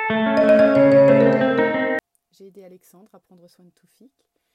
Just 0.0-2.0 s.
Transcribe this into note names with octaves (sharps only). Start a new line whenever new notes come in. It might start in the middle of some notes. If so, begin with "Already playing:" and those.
Already playing: A4
A3
C#4
D#5
A3
D#5
C#4 D#5
C#3 C#5
C#3 C#5
A3 C5
A#4
C4
C5
C4
D#4 A#4
C4